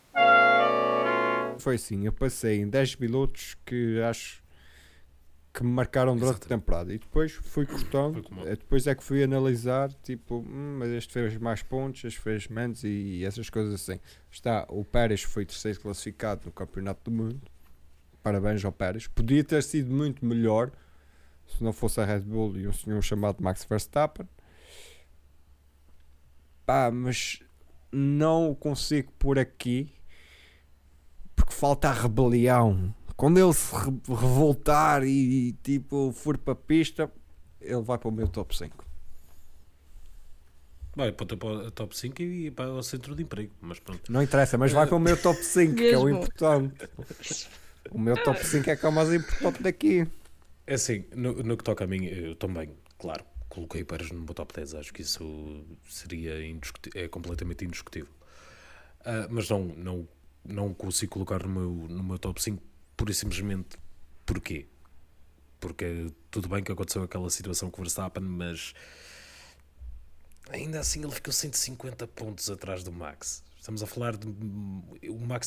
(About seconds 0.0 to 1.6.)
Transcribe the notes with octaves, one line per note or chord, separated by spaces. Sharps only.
B2 A3 C#4 F5
D5
F4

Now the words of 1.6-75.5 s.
foi assim: eu passei em 10 pilotos que acho que me marcaram durante Exatamente. a temporada e depois fui cortando. como- eh, Depois é que fui analisar, tipo, hum, mas este fez mais pontos, este fez menos e, essas coisas assim. Está, o Pérez foi terceiro classificado no Campeonato do Mundo. Parabéns ao Pérez. Podia ter sido muito melhor se não fosse a Red Bull e um senhor chamado Max Verstappen. Pá, mas não o consigo por aqui porque falta a rebelião. Quando ele se re- revoltar e, tipo for para a pista, ele vai para o meu top 5. Vai para o teu top 5 e para o centro de emprego. Mas pronto. Não interessa, mas vai para o meu top 5, que é o importante. O meu top 5 é que é o mais importante daqui. É assim, no, no que toca a mim, eu também, claro, coloquei o Pérez no meu top 10. Acho que isso seria é completamente indiscutível. Ah, mas não, não, não consigo colocar no meu, no meu top 5 pura e simplesmente porquê? Porque tudo bem que aconteceu aquela situação com o Verstappen, mas ainda assim ele ficou 150 pontos atrás do Max. Estamos a falar de. O Max